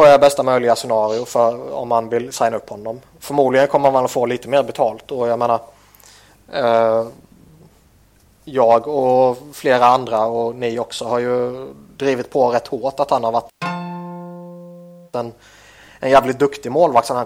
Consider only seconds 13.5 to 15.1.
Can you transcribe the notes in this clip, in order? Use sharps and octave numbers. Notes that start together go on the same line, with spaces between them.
F3 A5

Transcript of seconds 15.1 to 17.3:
en, en jävligt duktig målvakt sedan han